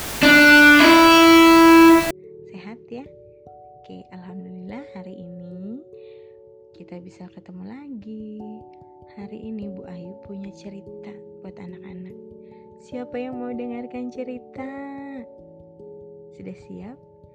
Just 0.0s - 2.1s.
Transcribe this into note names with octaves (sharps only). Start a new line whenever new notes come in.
D4
E4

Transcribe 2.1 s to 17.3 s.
Sehat ya? Oke, Alhamdulillah hari ini kita bisa ketemu lagi Hari ini Bu Ayu punya cerita buat anak-anak Siapa yang mau dengarkan cerita? Sudah siap?